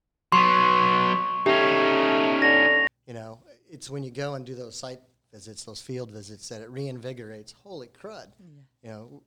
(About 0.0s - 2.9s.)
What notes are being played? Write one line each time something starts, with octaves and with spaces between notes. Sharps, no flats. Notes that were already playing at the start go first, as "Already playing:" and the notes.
F#3 B3 C6 C#6
A3 C#4 D#4 G4
D3 A#6 F7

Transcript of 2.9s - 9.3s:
you know, it's when you go and do those site visits, those field visits, that it reinvigorates. Holy crud! Yeah. You know,